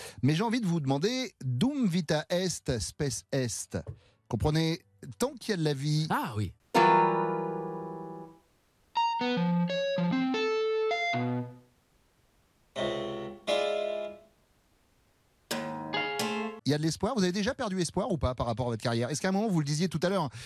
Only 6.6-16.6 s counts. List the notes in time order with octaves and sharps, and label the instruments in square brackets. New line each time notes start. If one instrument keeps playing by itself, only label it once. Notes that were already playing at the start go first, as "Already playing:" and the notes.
[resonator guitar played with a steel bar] E3 F#3 G3 F4 A#4 B4
[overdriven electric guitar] A#5
B3
F3
C#5
F3
C4
A4
F5
B2
[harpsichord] C#2 C3
G#3 E4 F4 D5
[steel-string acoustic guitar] D#2 G#2
[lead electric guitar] G#4 F5
[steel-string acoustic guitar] A3 C5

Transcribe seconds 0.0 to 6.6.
Mais j'ai envie de vous demander, dum vita est, spes est? Comprenez, tant qu'il y a de la vie, ah, oui.